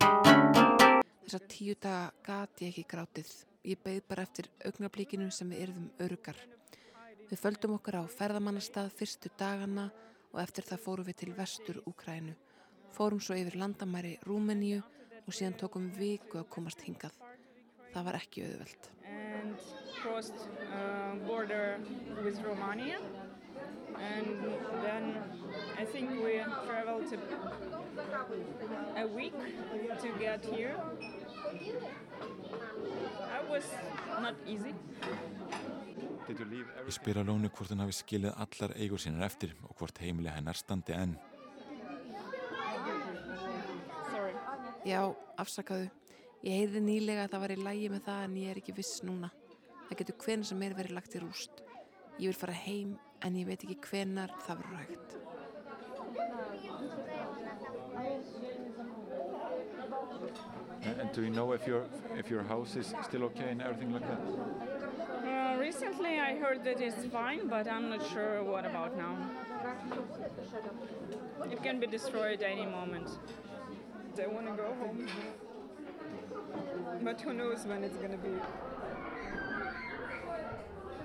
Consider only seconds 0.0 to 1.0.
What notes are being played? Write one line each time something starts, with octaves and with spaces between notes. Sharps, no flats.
G3 G#3
D3 A3 C#4 F#4 B5
G#3 A#3 C4 F4
A#3 C4 G4 A4 A#4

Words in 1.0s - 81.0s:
Þessar tíu daga gati ég ekki grátið. Ég beð bara eftir augnablíkinu sem við erðum örugar. Við földum okkur á ferðamannastað fyrstu dagana og eftir það fórum við til vestur Úkrænu. Fórum svo yfir landamæri Rúmeníu og síðan tókum viku að komast hingað. Það var ekki auðveld. And a week to get here. That was not easy. Ég spyr að Lónu hvort hann hafi skilið allar eigur sínar eftir og hvort heimilega hennar standi enn. Sorry. Já, afsakaðu. Ég heyrði nýlega að það var í lægi með það en ég er ekki viss núna. Það getur hvernig sem er verið lagt í rúst. Ég vil fara heim en ég veit ekki hvenar það verður hægt. And do you know if your, if your house is still okay and everything like that? Uh, recently I heard that it's fine, but I'm not sure what about now. It can be destroyed any moment. I want to go home. But who knows when it's going to be.